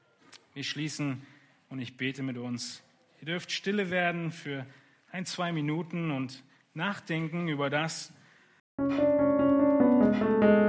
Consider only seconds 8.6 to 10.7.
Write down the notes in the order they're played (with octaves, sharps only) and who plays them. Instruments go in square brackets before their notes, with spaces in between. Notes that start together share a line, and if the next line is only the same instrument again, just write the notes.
[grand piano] C#4
D4
C#4
C#4
D4
B3
G#3
A3
G#3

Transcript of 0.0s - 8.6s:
Wir schließen und ich bete mit uns. Ihr dürft stille werden für ein, zwei Minuten und nachdenken über das,